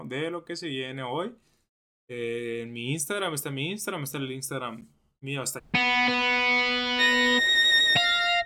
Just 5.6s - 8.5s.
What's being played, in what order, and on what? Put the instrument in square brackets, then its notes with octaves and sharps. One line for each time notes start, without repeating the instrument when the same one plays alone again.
[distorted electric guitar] B3
B3
[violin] A#6
[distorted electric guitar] F5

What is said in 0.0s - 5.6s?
De lo que se viene hoy. Eh, en mi Instagram está mi Instagram, está el Instagram mío hasta